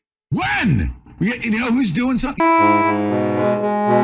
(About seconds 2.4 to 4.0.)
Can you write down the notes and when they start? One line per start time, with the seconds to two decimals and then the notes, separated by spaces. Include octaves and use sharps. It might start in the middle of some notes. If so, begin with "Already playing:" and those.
Already playing: E4
2.59 G#2
2.85 G#2
3.10 B2
3.37 G#3
3.61 G#3
3.87 B2